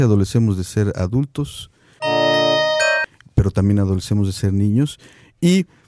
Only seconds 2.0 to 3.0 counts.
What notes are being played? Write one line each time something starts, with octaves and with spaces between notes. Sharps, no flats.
A#2 D3 D#5 A#5
A#6
C#5 D5 E5 G6 A#6 D#7